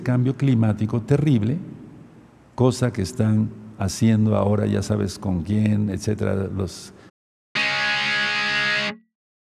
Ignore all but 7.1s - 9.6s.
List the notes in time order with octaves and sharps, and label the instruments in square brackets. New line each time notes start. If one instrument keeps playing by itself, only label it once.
[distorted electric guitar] G#3 C#4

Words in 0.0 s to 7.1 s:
cambio climático terrible, cosa que están haciendo ahora, ya sabes con quién, etcétera, los